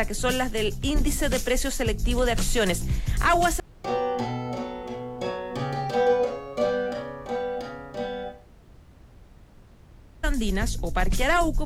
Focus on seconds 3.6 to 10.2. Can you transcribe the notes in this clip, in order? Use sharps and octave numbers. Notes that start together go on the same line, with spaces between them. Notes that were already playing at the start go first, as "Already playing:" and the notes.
F#3 B3 G4
B2 A4
F#3 B3
B2
F#3 B3
C#3 G4
G4
G3 B3 G4
B4
C#3 C#5
G3 B3 D5
C#3
G3 B3
C#3
G3 B3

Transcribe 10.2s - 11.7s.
Andinas o Parque Arauco,